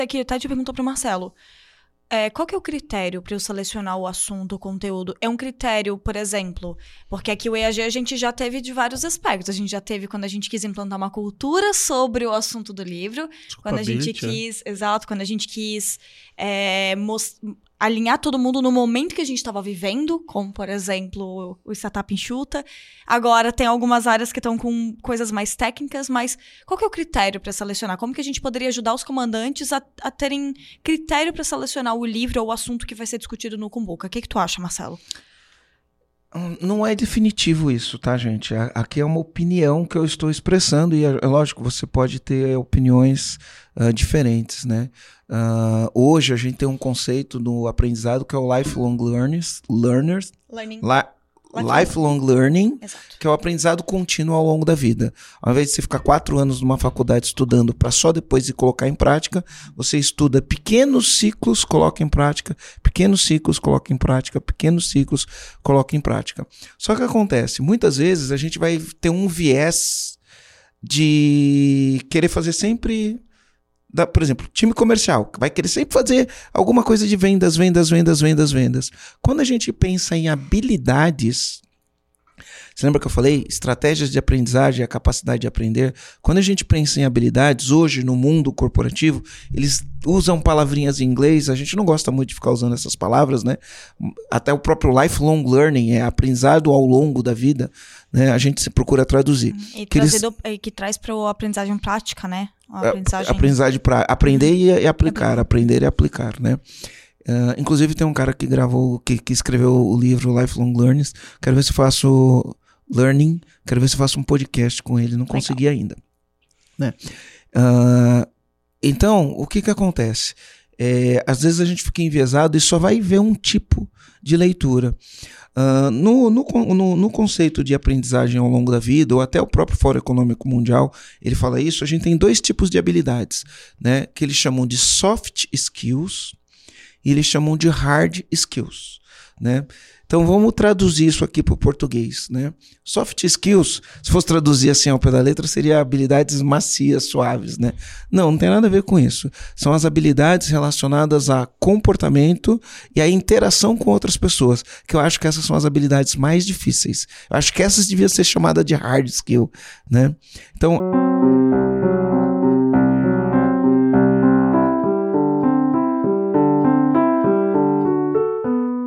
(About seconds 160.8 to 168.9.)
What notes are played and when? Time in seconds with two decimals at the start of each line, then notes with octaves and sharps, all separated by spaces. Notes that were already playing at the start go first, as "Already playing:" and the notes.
Already playing: F#3
160.93 C4
161.22 C3
161.52 C2
161.82 F#3
162.12 C4
162.42 C3
162.73 C2
163.03 F#3
163.33 C4
163.64 C3
163.93 C2
164.23 C4
164.53 E4
164.83 G3
165.13 D3
165.43 C4
165.74 E4
166.04 G3
166.34 D3
166.64 C4
166.94 E4
167.24 G3
167.54 D3
167.85 F#4
168.14 A4
168.44 B3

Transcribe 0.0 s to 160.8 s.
aqui, até te perguntou pro Marcelo. É, qual que é o critério para eu selecionar o assunto, o conteúdo? É um critério, por exemplo, porque aqui o EAG a gente já teve de vários aspectos. A gente já teve quando a gente quis implantar uma cultura sobre o assunto do livro, quando a gente né? quis, exato, quando a gente quis é, alinhar todo mundo no momento que a gente estava vivendo, como por exemplo o Startup Enxuta. Agora tem algumas áreas que estão com coisas mais técnicas, mas qual que é o critério para selecionar? Como que a gente poderia ajudar os comandantes a, a terem critério para selecionar o livro ou o assunto que vai ser discutido no Kumbuka? O que, que tu acha, Marcelo? Hum, Não é definitivo isso, tá, gente? Aqui é uma opinião que eu estou expressando, e é é lógico, você pode ter opiniões ah, diferentes, né? Ah, hoje a gente tem um conceito no aprendizado que é o lifelong learners, learners Learning. Lifelong. lifelong learning, Exato. que é o aprendizado contínuo ao longo da vida. Ao invés de você ficar quatro anos numa faculdade estudando para só depois de colocar em prática, você estuda pequenos ciclos, coloca em prática, pequenos ciclos, coloca em prática, pequenos ciclos, coloca em prática. Só que acontece, muitas vezes a gente vai ter um viés de querer fazer sempre. Da- por exemplo, time comercial, vai querer sempre fazer alguma coisa de vendas, vendas, vendas, vendas, vendas. Quando a gente pensa em habilidades, você lembra que eu falei? Estratégias de aprendizagem, a capacidade de aprender. Quando a gente pensa em habilidades, hoje no mundo corporativo, eles usam palavrinhas em inglês, a gente não gosta muito de ficar usando essas palavras, né? Até o próprio lifelong learning, é aprendizado ao longo da vida, né? A gente se procura traduzir. E Que trazido, e que traz para a aprendizagem prática, né? A A- aprendizagem. aprendizagem para aprender e, e aplicar, aprender e aplicar, né? Ah, inclusive tem um cara que gravou, que, que escreveu o livro Lifelong Learnings. Quero ver se faço learning, quero ver se faço um podcast com ele, não consegui ainda, né? Ah, então, o que que acontece? É, às vezes a gente fica enviesado e só vai ver um tipo de leitura. Ah, no, no, no, no conceito de aprendizagem ao longo da vida, ou até o próprio Fórum Econômico Mundial, ele fala isso, a gente tem dois tipos de habilidades, né? Que eles chamam de soft skills e eles chamam de hard skills, né? Então vamos traduzir isso aqui para o português, né? Soft skills, se fosse traduzir assim ao pé da letra, seria habilidades macias, suaves, né? Não, não tem nada a ver com isso. São as habilidades relacionadas a comportamento e a interação com outras pessoas, que eu acho que essas são as habilidades mais difíceis. Eu acho que essas deviam ser chamadas de hard skill, né? Então,